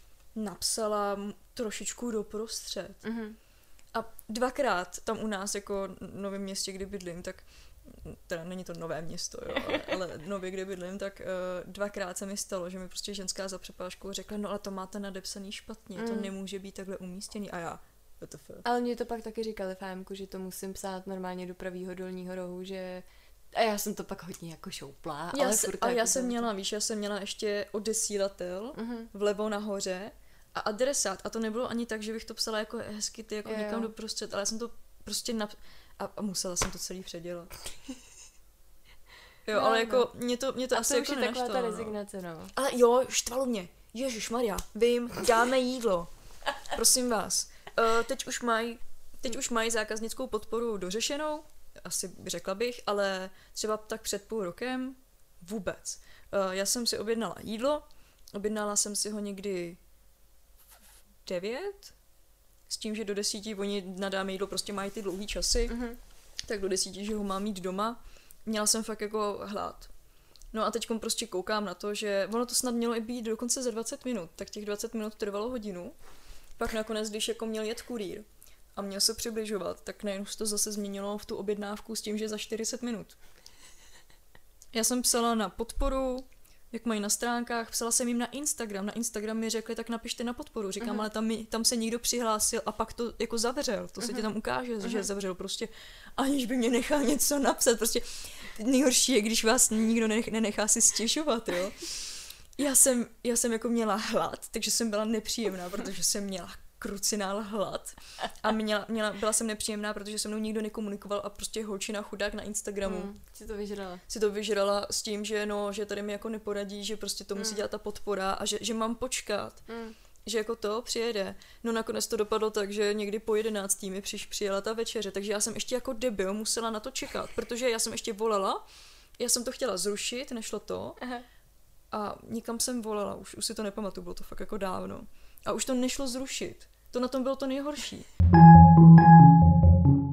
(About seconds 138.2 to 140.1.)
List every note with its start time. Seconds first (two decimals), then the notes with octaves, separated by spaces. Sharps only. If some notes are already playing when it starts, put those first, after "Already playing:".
Already playing: F2
138.33 E3 G#5
138.55 F2
138.77 E3
138.98 E3 G#5
139.20 C#3
139.42 F2
139.63 F2
139.85 C#3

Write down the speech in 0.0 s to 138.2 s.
napsala trošičku doprostřed. Mhm. A dvakrát tam u nás, jako v novém městě, kde bydlím, tak teda není to nové město, jo, ale, ale nově, kde bydlím, tak uh, dvakrát se mi stalo, že mi prostě ženská za přepážkou řekla, no ale to máte nadepsaný špatně, to Mm. nemůže být takhle umístěný. A já, WTF. Ale mě to pak taky říkali v že to musím psát normálně do pravýho dolního rohu, že... A já jsem to pak hodně jako šoupla, Já, ale se, a jako já jsem měla, víš, já jsem měla ještě odesílatel Mhm. vlevo nahoře a adresát. A to nebylo ani tak, že bych to psala jako hezky, ty jako Jo, někam doprostřed, ale já jsem to prostě nap... A, a musela jsem to celý předělat. Jo, No, ale no. jako mě to, mě to A asi to už jako je taková ta no. rezignace, no. Ale jo, štvalo mě. Ježíš Maria, vím, dáme jídlo. Prosím vás. Uh, teď už mají teď už mají zákaznickou podporu dořešenou, asi řekla bych, ale třeba tak před půl rokem vůbec. Uh, já jsem si objednala jídlo, objednala jsem si ho někdy v devět, s tím, že do desíti oni na dáme jídlo prostě mají ty dlouhý časy, Mhm. tak do desíti, že ho mám mít doma. Měla jsem fakt jako hlad. No a teď prostě koukám na to, že ono to snad mělo i být dokonce za 20 minut, tak těch 20 minut trvalo hodinu. Pak nakonec, když jako měl jet kurýr a měl se přibližovat, tak najednou se to zase změnilo v tu objednávku s tím, že za 40 minut. Já jsem psala na podporu, jak mají na stránkách, psala jsem jim na Instagram. Na Instagram mi řekli, tak napište na podporu. Říkám, Mhm. ale tam, mi, tam se někdo přihlásil a pak to jako zavřel. To se ti tam ukáže, že zavřel prostě, aniž by mě nechal něco napsat. Prostě nejhorší je, když vás nikdo nenech, nenechá si stěžovat, jo. Já jsem, já jsem jako měla hlad, takže jsem byla nepříjemná, protože jsem měla krucinál hlad. A měla, měla, byla jsem nepříjemná, protože se mnou nikdo nekomunikoval a prostě holčina chudák na Instagramu Mm, si to vyžrala. si to vyžrala s tím, že no, že tady mi jako neporadí, že prostě to musí Mm. dělat ta podpora a že, že mám počkat, Mm. že jako to přijede. No nakonec to dopadlo tak, že někdy po jedenáctý mi přiš, přijela ta večeře, takže já jsem ještě jako debil musela na to čekat, protože já jsem ještě volala, já jsem to chtěla zrušit, nešlo to Aha. A nikam jsem volala, už, už si to nepamatuju, bylo to fakt jako dávno. A už to nešlo zrušit. To na tom bylo to nejhorší.